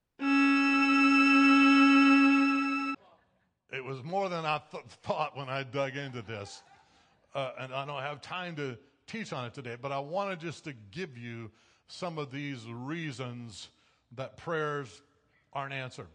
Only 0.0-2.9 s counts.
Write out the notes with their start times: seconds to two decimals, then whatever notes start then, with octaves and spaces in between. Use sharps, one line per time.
0.22 C#4 E6